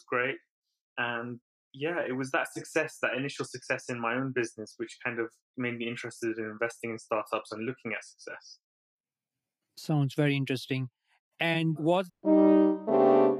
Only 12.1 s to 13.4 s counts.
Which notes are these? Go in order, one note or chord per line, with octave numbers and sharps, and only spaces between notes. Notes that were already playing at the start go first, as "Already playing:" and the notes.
G3 D#4
C#3 A3 B3 C4 D4 G4